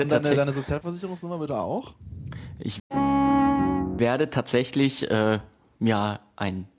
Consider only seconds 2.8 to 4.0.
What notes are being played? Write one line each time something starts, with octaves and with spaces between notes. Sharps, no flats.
C#2 C#3 C#4
D#2 D#3
F#2 F#3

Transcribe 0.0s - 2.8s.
Und deine, deine Sozialversicherungsnummer bitte auch. Ich